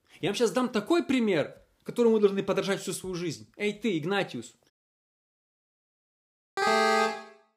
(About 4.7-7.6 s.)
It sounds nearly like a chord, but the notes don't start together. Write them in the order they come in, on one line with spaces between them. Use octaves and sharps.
G4 G#4 A3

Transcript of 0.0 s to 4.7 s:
Я вам сейчас дам такой пример, которому вы должны подражать всю свою жизнь. Эй ты, Игнатиус,